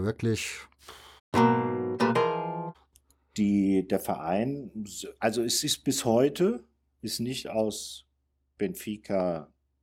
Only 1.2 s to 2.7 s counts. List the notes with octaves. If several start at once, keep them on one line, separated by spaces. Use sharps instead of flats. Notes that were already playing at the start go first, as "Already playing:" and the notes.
G#2 B2 F#3 A#3
B1 A#2 G3 A3 B4
E3 F3 G#4 A#4 D#5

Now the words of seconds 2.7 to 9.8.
Die, der Verein, also es ist bis heute, ist nicht aus Benfica